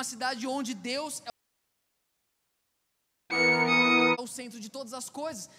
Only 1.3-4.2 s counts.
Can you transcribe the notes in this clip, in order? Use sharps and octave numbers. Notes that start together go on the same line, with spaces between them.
E3 B3 A#4 C#7
D#6 C#7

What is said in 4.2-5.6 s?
o centro de todas as coisas,